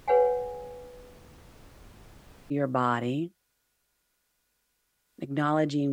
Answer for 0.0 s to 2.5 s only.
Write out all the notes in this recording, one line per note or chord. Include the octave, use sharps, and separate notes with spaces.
G#4 B4 C#5 F5 F#5 G#5